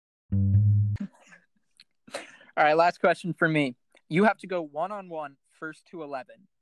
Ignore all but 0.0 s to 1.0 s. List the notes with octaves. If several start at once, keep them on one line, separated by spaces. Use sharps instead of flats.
G2
G#2